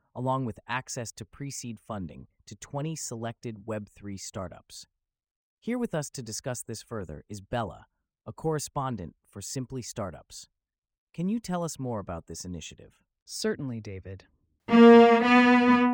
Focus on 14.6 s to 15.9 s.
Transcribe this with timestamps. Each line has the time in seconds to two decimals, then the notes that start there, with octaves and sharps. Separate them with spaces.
14.71 A#3
15.23 B3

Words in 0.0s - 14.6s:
along with access to pre seed funding to 20 selected Web3 startups. Here with us to discuss this further is Bella, a correspondent for Simply Startups. Can you tell us more about this initiative? Certainly, David.